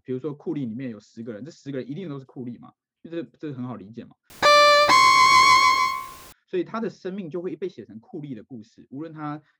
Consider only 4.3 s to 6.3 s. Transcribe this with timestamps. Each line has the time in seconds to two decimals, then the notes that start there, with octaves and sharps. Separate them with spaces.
4.43 D5
4.89 C6 C#6